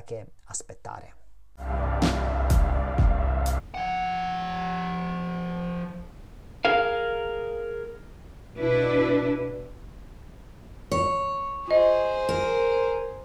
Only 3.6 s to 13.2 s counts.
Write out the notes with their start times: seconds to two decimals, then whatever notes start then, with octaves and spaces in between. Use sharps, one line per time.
3.74 F3 F#5
6.65 G#4 A#4 F5
8.57 B2 D4 E4 B4
10.92 C#5
11.68 F4 G#4 C5 D#5
12.29 A#4